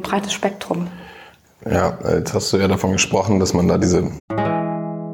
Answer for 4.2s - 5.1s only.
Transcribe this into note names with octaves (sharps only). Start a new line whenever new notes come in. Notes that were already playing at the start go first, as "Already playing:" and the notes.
A2
G#3
E3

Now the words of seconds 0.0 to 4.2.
breites Spektrum. Ja, jetzt hast du ja davon gesprochen, dass man da diese